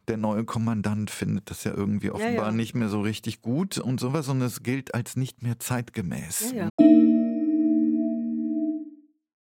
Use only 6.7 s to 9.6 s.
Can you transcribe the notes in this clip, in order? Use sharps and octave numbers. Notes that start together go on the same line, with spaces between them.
A#3 D4 D#4 E5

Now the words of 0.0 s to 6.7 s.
Der neue Kommandant findet das ja irgendwie offenbar ja, ja. nicht mehr so richtig gut und sowas, und es gilt als nicht mehr zeitgemäß, ja,